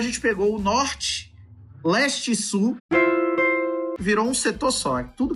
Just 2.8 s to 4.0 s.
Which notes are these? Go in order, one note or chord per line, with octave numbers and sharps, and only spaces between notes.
E4 F4 C5 E5
C5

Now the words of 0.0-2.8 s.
gente pegou o norte, leste e sul,